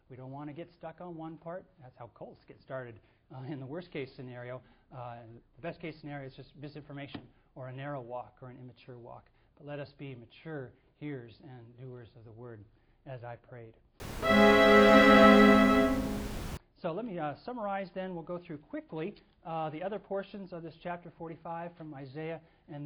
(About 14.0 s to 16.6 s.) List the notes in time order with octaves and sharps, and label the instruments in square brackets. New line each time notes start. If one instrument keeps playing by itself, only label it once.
[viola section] G#3 C4 C#4 E5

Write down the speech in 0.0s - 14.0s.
We don't want to get stuck on one part. That's how cults get started. Uh, in the worst case scenario, uh, the best case scenario is just misinformation or a narrow walk or an immature walk. But let us be mature hearers and doers of the word as I prayed.